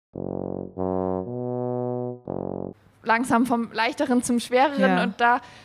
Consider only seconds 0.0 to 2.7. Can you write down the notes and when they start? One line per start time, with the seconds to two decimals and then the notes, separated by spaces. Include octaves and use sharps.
0.14 F#1
0.77 F#2
1.27 B2
2.27 F#1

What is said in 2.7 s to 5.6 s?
langsam vom leichteren zum schwereren ja. und da